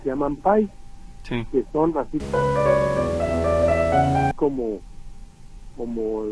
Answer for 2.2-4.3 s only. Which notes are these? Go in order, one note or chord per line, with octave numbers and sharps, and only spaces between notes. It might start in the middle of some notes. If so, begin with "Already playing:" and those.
Already playing: C#2
C#3 B4
D5
F#3 C#5
E2 D5
E5
E2
D5
E2 D5
E5
C#3 F#5
G5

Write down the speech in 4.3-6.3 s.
como como